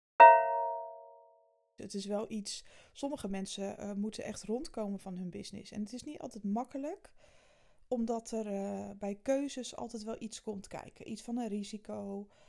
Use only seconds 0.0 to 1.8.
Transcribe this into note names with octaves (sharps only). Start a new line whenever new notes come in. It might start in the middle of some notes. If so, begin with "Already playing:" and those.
A#4 C#5 E5 F5 A#5